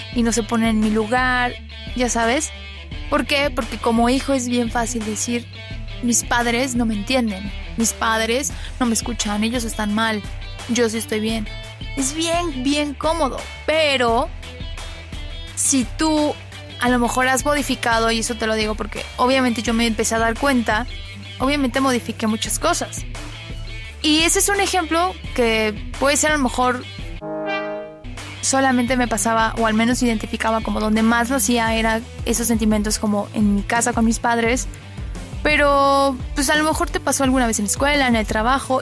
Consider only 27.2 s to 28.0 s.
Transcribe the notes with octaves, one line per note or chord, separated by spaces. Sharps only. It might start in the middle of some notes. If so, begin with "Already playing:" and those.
Already playing: D#3 G#3
G4